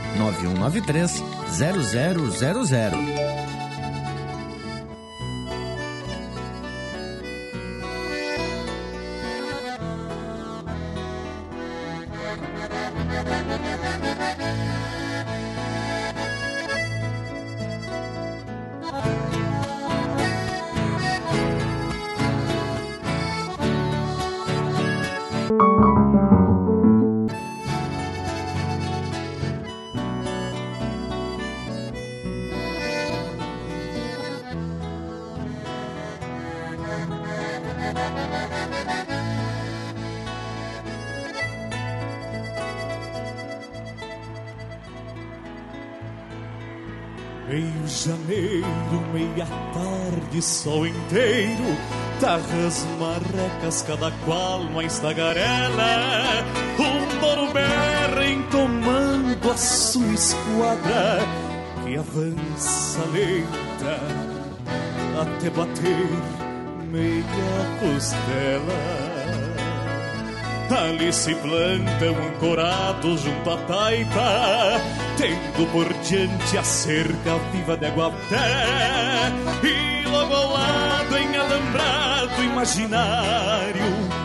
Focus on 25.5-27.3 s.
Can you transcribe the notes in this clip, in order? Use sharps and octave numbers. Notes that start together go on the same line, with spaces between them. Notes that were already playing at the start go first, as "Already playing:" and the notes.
Already playing: A3
G3 C#6
C#2 C#6
B5
C#2
G3
F#2
F#2
A3
A2
A2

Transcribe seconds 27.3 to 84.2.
Janeiro, meia tarde, sol inteiro Tarras marrecas, cada qual mais tagarela. Um touro berrem tomando a sua esquadra Que avança lenta até bater meia costela Ali se plantam ancorados junto à taipa Tendo por diante a cerca viva de Aguapé E logo ao lado em alambrado imaginário